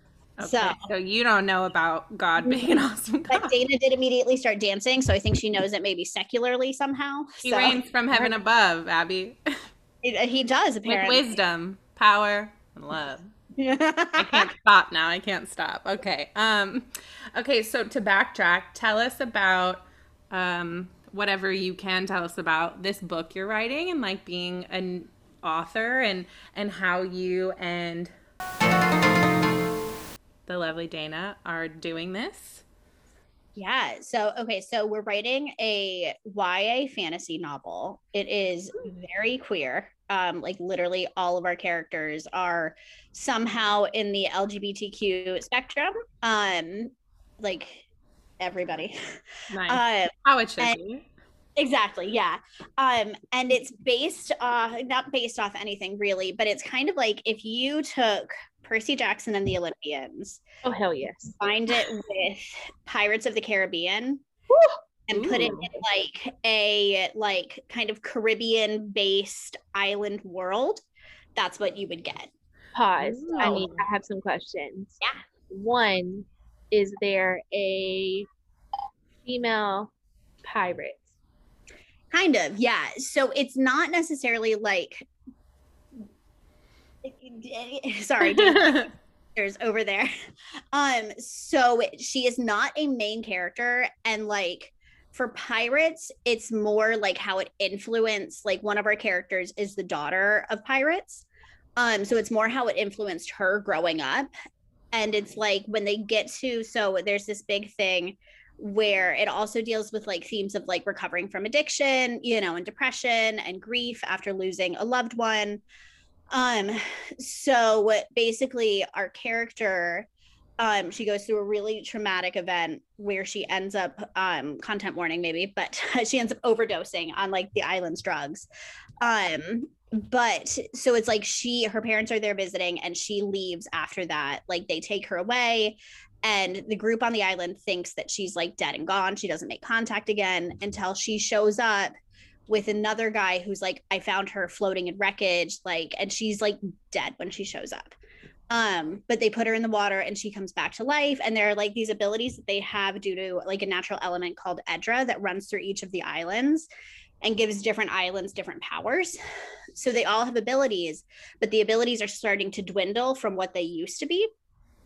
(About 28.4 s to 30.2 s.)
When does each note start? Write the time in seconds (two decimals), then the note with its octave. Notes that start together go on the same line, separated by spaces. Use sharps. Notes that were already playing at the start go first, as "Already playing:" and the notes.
Already playing: F#4
28.60 A#2 F3 A3 A4
28.71 F#4
28.81 F4
28.92 D#4
29.02 C3 F3 A3 F4
29.15 F4
29.23 D#4
29.42 A3 F4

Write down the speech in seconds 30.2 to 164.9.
the lovely Dana are doing this. Yeah. So, okay. So, we're writing a YA fantasy novel. It is very queer. Um, like, literally, all of our characters are somehow in the LGBTQ spectrum. Um, like, everybody. Nice. Uh, how it should and- be. Exactly. Yeah. Um, and it's based, uh, not based off anything really, but it's kind of like if you took Percy Jackson and the Olympians, Oh hell yes. Find it with Pirates of the Caribbean and put it in like a like kind of Caribbean based island world, that's what you would get. pause. I mean. I have some questions. Yeah. One, is there a female pirate? Kind of, yeah. So it's not necessarily like. Sorry, there's over there. Um, so she is not a main character, and like for pirates, it's more like how it influenced. Like one of our characters is the daughter of pirates, um, so it's more how it influenced her growing up, and it's like when they get to so there's this big thing where it also deals with like themes of like recovering from addiction, you know, and depression and grief after losing a loved one. Um so basically our character um she goes through a really traumatic event where she ends up um content warning maybe, but she ends up overdosing on like the island's drugs. Um but so it's like she her parents are there visiting and she leaves after that like they take her away and the group on the island thinks that she's like dead and gone. She doesn't make contact again until she shows up with another guy who's like i found her floating in wreckage like and she's like dead when she shows up. Um but they put her in the water and she comes back to life. And there are like these abilities that they have due to like a natural element called edra that runs through each of the islands and gives different islands different powers. So they all have abilities but the abilities are starting to dwindle from what they used to be